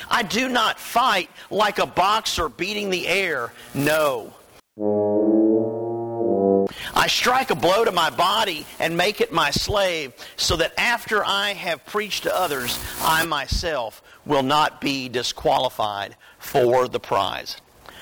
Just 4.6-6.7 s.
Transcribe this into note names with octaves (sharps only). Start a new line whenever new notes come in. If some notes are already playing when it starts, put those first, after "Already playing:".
G#2
A2
A#2
G2